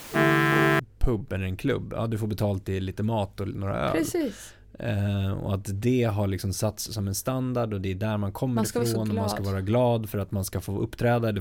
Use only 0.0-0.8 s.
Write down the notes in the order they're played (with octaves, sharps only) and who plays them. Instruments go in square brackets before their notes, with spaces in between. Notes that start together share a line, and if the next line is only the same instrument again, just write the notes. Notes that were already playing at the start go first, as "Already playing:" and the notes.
[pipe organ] D3 [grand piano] E3 A3 E4 G4
[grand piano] E3 A3 E4 G4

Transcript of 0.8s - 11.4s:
pub eller en klubb. Ja, du får betalt i lite mat och några öl. precis. Eh, och att det har liksom satts som en standard och det är där man kommer Man ifrån och man ska vara glad för att man ska få uppträda, eller